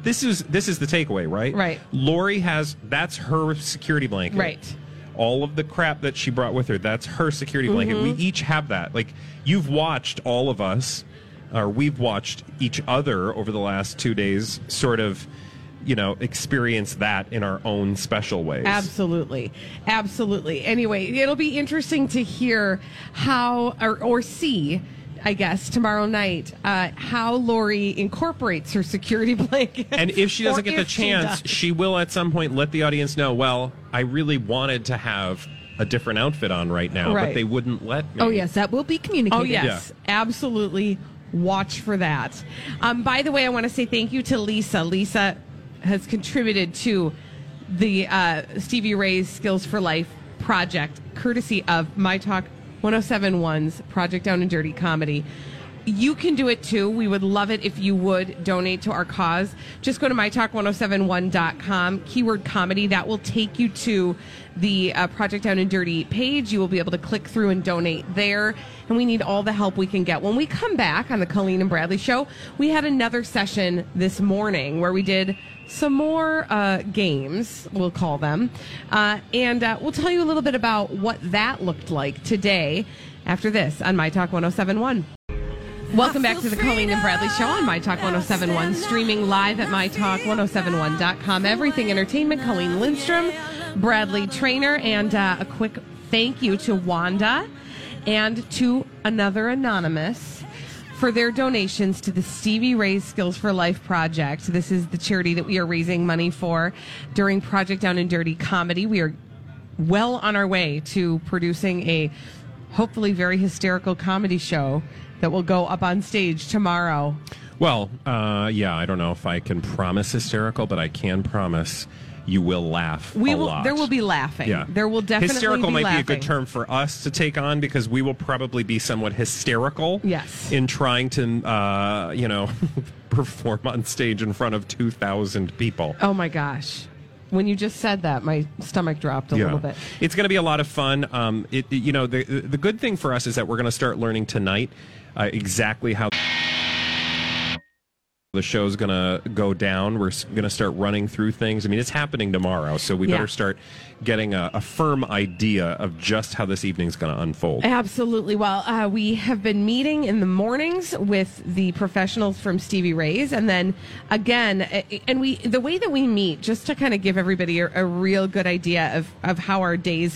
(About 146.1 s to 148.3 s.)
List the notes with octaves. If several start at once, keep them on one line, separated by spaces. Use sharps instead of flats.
E2 D#4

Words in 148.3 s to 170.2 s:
the show's going to go down. We're going to start running through things. I mean, it's happening tomorrow, so we Yeah. better start getting a, a firm idea of just how this evening's going to unfold. Absolutely. Well, uh, we have been meeting in the mornings with the professionals from Stevie Ray's, and then again, and we the way that we meet, just to kind of give everybody a, a real good idea of of how our days